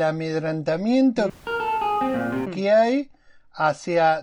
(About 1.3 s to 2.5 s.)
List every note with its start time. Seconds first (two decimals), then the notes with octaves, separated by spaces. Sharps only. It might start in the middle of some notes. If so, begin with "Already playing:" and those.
1.47 A#4
1.60 A4
1.81 G#4
2.01 C4
2.14 A#2
2.32 C3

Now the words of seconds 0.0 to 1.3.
amedrentamiento